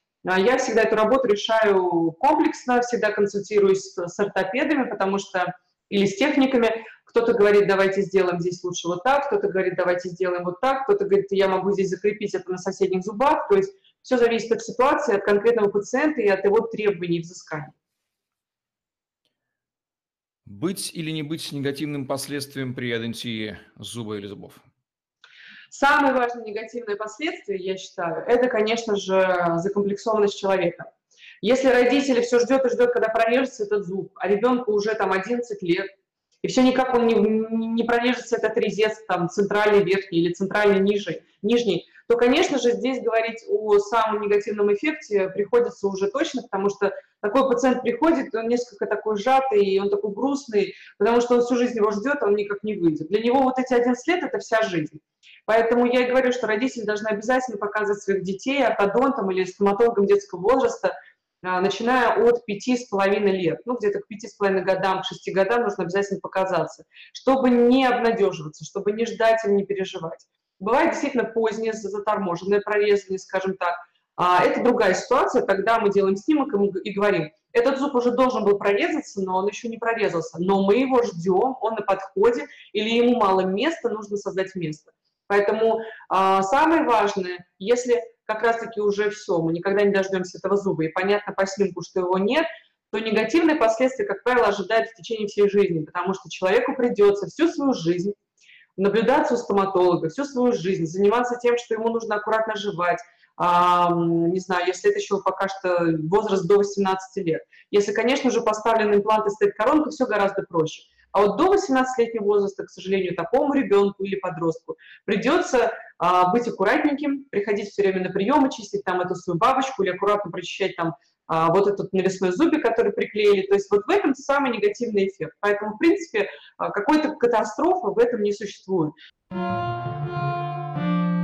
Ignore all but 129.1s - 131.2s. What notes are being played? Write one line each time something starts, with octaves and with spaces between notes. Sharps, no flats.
F#3 F4
A2
A2
B2
D3
D3 F4
C#3
D3
F3 D4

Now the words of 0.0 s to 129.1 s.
А я всегда эту работу решаю комплексно, всегда консультируюсь с ортопедами, потому что или с техниками. Кто-то говорит, давайте сделаем здесь лучше вот так, кто-то говорит, давайте сделаем вот так, кто-то говорит, я могу здесь закрепить это на соседних зубах. То есть все зависит от ситуации, от конкретного пациента и от его требований и взысканий. Быть или не быть негативным последствием при адентии зуба или зубов? Самое важное негативное последствие, я считаю, это, конечно же, закомплексованность человека. Если родители все ждет и ждет, когда прорежется этот зуб, а ребенку уже там 11 лет, и все никак он не, не прорежется этот резец, там, центральный верхний или центральный нижний, нижний, то, конечно же, здесь говорить о самом негативном эффекте приходится уже точно, потому что такой пациент приходит, он несколько такой сжатый, и он такой грустный, потому что он всю жизнь его ждет, а он никак не выйдет. Для него вот эти 11 лет– это вся жизнь. Поэтому я и говорю, что родители должны обязательно показывать своих детей ортодонтам или стоматологам детского возраста, а, начиная от 5,5 лет, ну где-то к 5,5 годам, к 6 годам нужно обязательно показаться, чтобы не обнадеживаться, чтобы не ждать или не переживать. Бывает действительно позднее заторможенное прорезание, скажем так. А это другая ситуация, когда мы делаем снимок и говорим, этот зуб уже должен был прорезаться, но он еще не прорезался, но мы его ждем, он на подходе, или ему мало места, нужно создать место. Поэтому а, самое важное, если как раз-таки уже все, мы никогда не дождемся этого зуба, и понятно по снимку, что его нет, то негативные последствия, как правило, ожидают в течение всей жизни, потому что человеку придется всю свою жизнь наблюдаться у стоматолога, всю свою жизнь, заниматься тем, что ему нужно аккуратно жевать, а, не знаю, если это еще пока что возраст до 18 лет. Если, конечно же, имплант и стоит коронка, все гораздо проще. А вот до 18-летнего возраста, к сожалению, такому ребенку или подростку придется а, быть аккуратненьким, приходить все время на приемы, чистить там эту свою бабочку или аккуратно прочищать там а, вот этот навесной зубик, который приклеили. То есть вот в этом самый негативный эффект. Поэтому, в принципе, а, какой-то катастрофы в этом не существует.